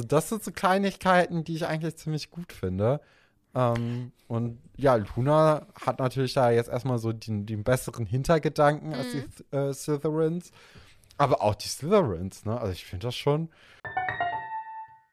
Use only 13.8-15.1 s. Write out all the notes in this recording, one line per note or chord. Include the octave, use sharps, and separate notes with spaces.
A6
F#5
A#6
F5
A5